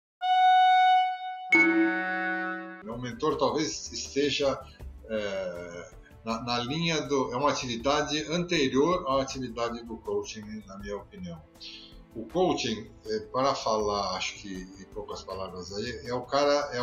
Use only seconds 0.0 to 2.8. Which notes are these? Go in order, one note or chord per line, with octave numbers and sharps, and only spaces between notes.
F#5
F#3 E4 C#7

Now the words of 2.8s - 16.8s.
Né? O mentor talvez esteja é, na, na, linha do. É uma atividade anterior à atividade do coaching, na minha opinião. O coaching, é, para falar, acho que em poucas palavras aí, é o cara, é